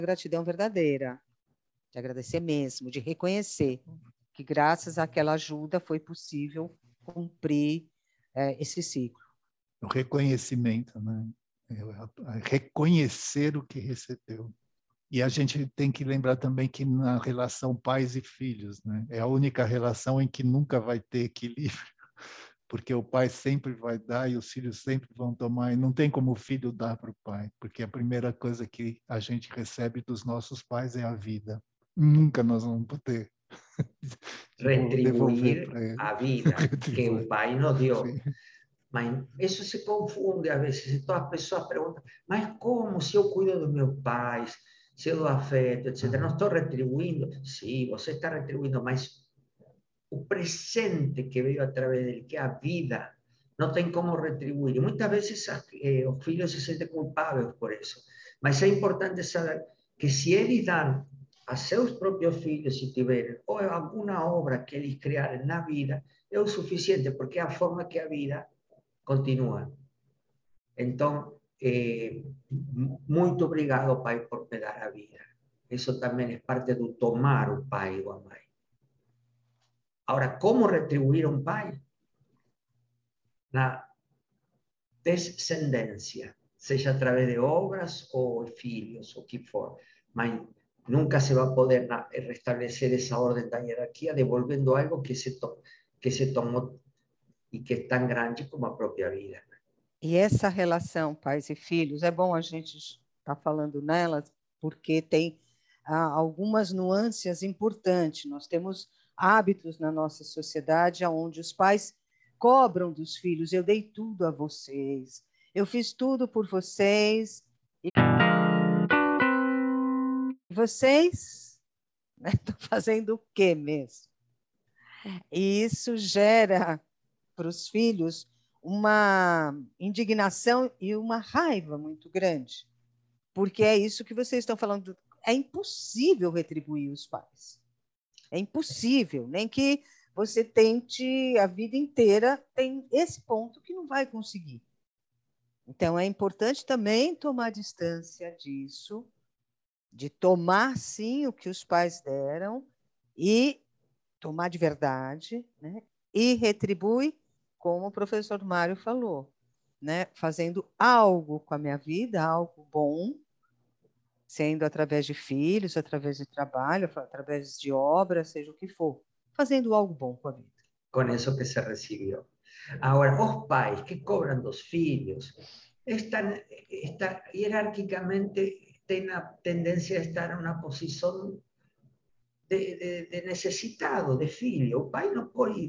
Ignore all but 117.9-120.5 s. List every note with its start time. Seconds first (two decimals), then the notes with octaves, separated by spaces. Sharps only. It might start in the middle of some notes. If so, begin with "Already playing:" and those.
117.97 G2 B2 D3 E3
118.20 D3 F3 G#3 A#4 F5
118.91 D4 F#4 B4
119.20 C4 B4